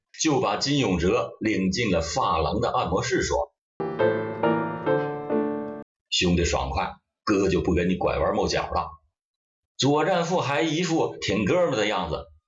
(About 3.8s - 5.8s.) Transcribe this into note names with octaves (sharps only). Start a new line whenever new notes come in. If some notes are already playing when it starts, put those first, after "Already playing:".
Already playing: E3 A#3 G4
A2 A4 C5
E3 A#3 A#4 D5
D3 A4 C5
A3 D4